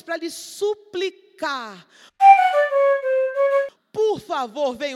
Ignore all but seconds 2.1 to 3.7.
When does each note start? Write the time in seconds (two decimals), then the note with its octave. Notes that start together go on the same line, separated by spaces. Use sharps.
2.21 G5
2.37 F#5
2.53 D5
2.70 C#5
3.03 C5
3.34 C#5
3.50 C#5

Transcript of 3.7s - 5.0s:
por favor, venha